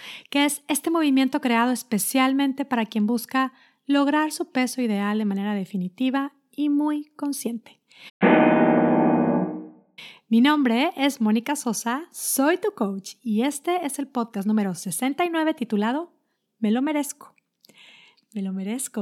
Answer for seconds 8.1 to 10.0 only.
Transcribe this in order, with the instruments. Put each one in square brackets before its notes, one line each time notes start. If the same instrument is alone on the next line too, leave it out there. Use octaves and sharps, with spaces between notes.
[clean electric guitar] G2 E3 F#3 A#3 B3 D#4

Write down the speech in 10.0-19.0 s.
Mi nombre es Mónica Sosa, soy tu coach y este es el podcast número 69 titulado Me lo merezco. Me lo merezco.